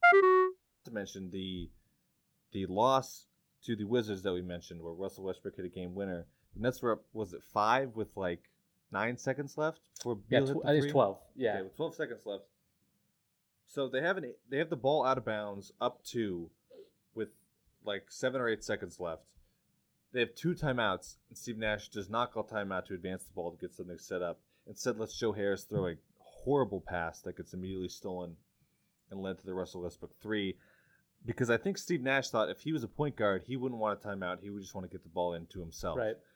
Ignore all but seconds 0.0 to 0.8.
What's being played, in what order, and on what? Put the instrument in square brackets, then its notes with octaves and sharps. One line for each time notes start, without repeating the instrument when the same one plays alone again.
[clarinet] F5
G4
F#4